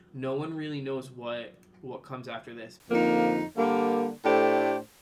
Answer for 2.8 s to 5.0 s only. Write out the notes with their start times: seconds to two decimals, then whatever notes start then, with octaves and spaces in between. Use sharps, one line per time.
2.89 F2 D3 F3 A#3 D#4
3.57 D3 G3 A#3
4.24 A2 A3 D4 G4 C5